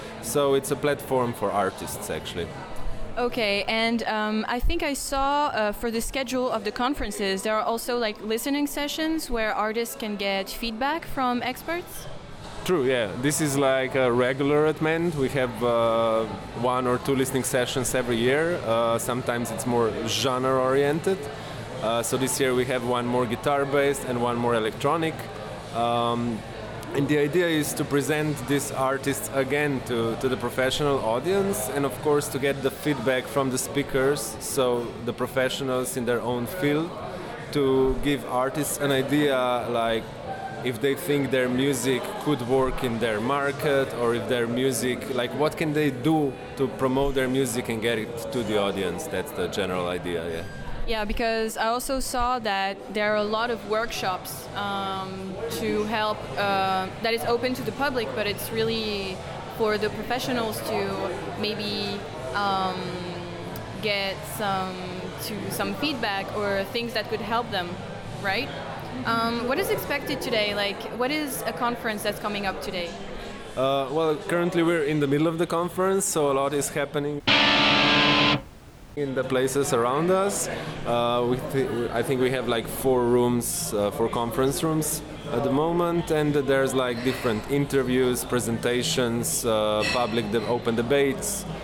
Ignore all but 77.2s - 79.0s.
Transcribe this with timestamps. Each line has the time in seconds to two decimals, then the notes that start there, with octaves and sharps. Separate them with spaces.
77.28 C#2 D3